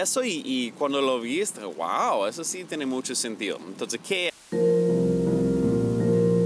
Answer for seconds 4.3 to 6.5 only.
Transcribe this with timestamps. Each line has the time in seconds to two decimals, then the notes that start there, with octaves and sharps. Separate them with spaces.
4.52 F3 A#4
4.89 C2
5.27 C2
5.63 A#2
6.00 F3 A#4